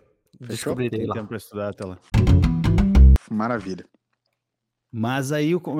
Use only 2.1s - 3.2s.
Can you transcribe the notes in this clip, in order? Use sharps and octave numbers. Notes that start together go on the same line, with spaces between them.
F#2 A2
F2 C#3
E3 B3
G#1 E3
G3
C2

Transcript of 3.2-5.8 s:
Maravilha. Mas aí,